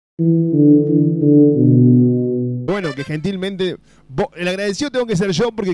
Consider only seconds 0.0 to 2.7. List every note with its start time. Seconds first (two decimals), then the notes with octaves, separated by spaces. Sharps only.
0.19 E3
0.53 D3
0.88 E3
1.21 D3
1.56 B2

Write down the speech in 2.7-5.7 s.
bueno, que gentilmente, vos- el agradecido tengo que ser yo porque